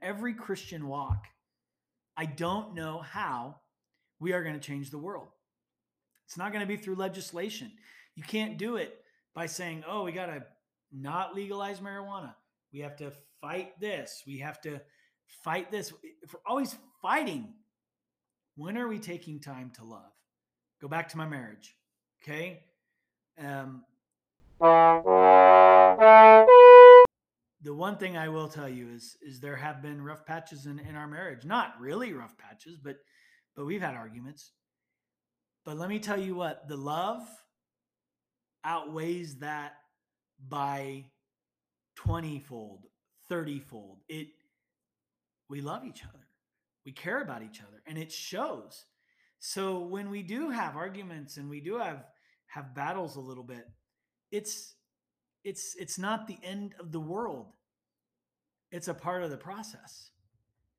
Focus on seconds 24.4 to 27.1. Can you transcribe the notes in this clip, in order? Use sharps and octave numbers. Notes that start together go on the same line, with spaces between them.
E3
F#2
A3
B4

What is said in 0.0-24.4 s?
every Christian walk, I don't know how we are going to change the world. It's not going to be through legislation. You can't do it by saying, "Oh, we got to not legalize marijuana. We have to fight this. We have to fight this." If we're always fighting when are we taking time to love? Go back to my marriage. Okay. Um,